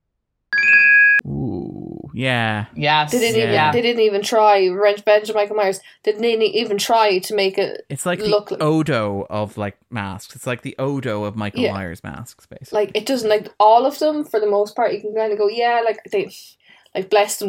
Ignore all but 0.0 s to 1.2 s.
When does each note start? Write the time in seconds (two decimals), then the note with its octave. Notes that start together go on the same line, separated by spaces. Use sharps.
0.53 G#6
0.58 D7
0.63 D#7
0.68 E7
0.73 G#6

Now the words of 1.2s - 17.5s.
Ooh, yeah. yes. They didn't Yeah. even. They didn't even try. Revenge Benjamin Michael Myers. They didn't even try to make it It's like Look- the Odo of like masks. It's like the Odo of Michael Yeah. Myers masks, basically. like it doesn't like all of them for the most part. You can kind of go, yeah, like they, like bless them.